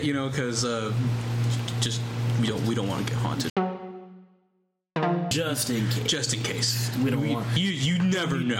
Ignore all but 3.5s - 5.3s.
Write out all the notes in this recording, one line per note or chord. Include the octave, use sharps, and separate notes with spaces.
F#3
D#3
F3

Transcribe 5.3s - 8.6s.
just in case. Just in case. We don't want- You you never know.